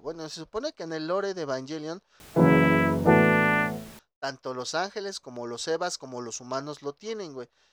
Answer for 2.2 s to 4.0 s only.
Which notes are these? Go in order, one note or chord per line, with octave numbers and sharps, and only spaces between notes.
F#1 F#2 C#3 E3 E4
A2 E3 B3 D4 F#4 A4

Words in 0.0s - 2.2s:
Bueno, se supone que en el lore de Evangelion,